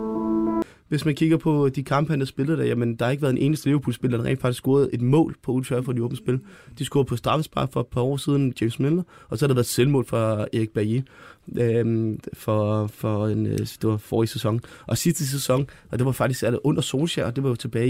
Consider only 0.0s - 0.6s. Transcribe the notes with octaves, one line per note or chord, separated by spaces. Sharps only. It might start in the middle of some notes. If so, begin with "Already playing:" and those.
Already playing: A3 E4
E4
E4